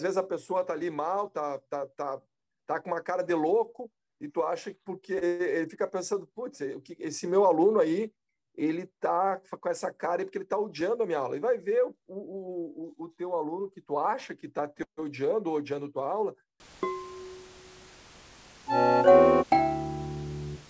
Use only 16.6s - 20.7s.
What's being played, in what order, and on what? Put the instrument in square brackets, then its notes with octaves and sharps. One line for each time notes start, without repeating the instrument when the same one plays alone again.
[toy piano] F#4
[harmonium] B2 C#4 A5
[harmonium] E2 C4 F#4 [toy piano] C5 C#5 F#5
[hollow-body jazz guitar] D2 E4 [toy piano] G5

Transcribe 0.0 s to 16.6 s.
vezes a pessoa tá ali mal, tá, tá, tá, tá com uma cara de louco e tu acha que porque ele fica pensando, putz, esse meu aluno aí, ele tá com essa cara porque ele tá odiando a minha aula. E vai ver o, o, o, o teu aluno que tu acha que tá te odiando ou odiando tua aula,